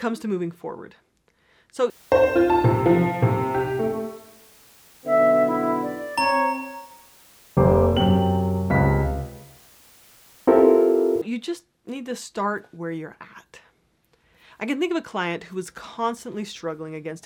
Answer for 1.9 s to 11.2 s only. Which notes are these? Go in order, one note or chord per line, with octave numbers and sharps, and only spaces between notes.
C5
F4
A5
C3
F3
C3
G4
A3
B1 D3 B3 E5
E4
D5
C4 C#5 A#5
F1 A#3 G4 C5 D6
F#2 C3 G5 F#7
C#2 C3 B6
C4 E4 F4 G4 A4 A#4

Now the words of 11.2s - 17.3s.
you just need to start where you're at. I can think of a client who was constantly struggling against